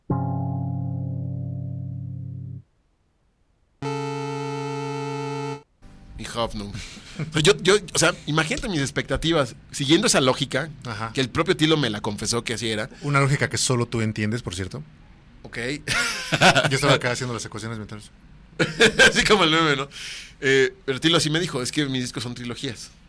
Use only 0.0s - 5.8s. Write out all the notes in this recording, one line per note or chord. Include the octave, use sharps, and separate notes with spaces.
G2 C3 F3 C#4
C#3 A4